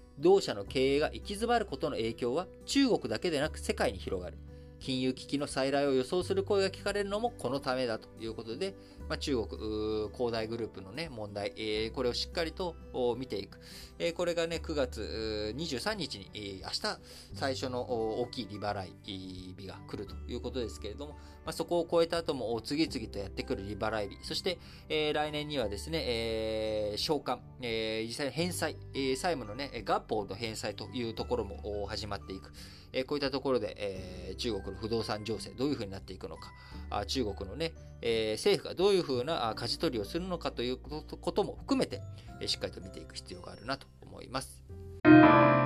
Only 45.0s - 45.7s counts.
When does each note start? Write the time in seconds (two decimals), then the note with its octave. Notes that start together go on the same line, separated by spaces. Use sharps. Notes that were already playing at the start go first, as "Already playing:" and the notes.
45.05 C3 D#4 F4
45.22 A3 D4 E4
45.40 C4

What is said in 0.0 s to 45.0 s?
同社の経営が行き詰まることの影響は中国だけでなく世界に広がる。金融危機の再来を予想する声が聞かれるのもこのためだということで、まあ、中国、恒大グループのね、問題、えー、これをしっかりと見ていく。えー、これがね、9月23日に、えー、明日 最初の大きい利払い日が来るということですけれども、まあ、そこを超えた後も次々とやってくる利払い日、そして、えー、来年にはですね、えー、償還、えー、実際返済、えー、債務のね、合法の返済というところも始まっていく。えー、こういったところで、えー、中国の不動産情勢どういう風になっていくのか、あ中国のね、えー、政府がどういう風な舵取りをするのかということも含めて、え、しっかりと見ていく必要があるなと思います。